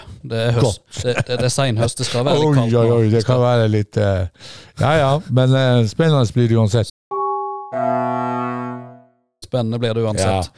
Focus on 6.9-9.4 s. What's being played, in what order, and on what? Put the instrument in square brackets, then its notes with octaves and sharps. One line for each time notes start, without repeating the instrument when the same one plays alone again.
[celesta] G4 G#5 C#6
[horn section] B2 [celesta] E5 F5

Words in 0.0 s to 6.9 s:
Det er høst. Det, det, det er seinhøst, det skal være litt kaldt. oi, oi, oi, det kan være litt uh, Ja ja, men uh, spennende blir det uansett.